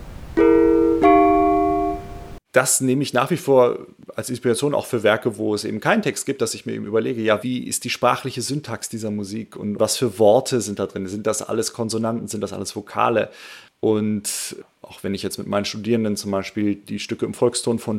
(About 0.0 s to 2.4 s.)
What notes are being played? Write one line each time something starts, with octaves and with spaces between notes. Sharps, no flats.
E4 G#4 A#4
D#4 G4 F5 C#6 D7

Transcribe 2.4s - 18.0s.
Das nehme ich nach wie vor als Inspiration auch für Werke, wo es eben keinen Text gibt, dass ich mir eben überlege, ja, wie ist die sprachliche Syntax dieser Musik und was für Worte sind da drin? Sind das alles Konsonanten? Sind das alles Vokale? Und auch wenn ich jetzt mit meinen Studierenden zum Beispiel die Stücke im Volkston von